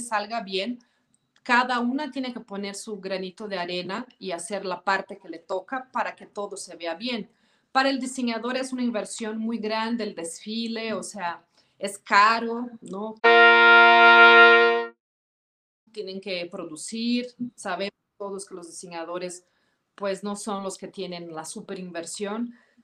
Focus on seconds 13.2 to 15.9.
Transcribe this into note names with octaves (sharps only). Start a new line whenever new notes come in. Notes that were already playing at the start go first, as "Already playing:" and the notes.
A#3 F4 A#4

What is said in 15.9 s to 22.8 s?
Tienen que producir, sabemos todos que los diseñadores pues no son los que tienen la super inversión.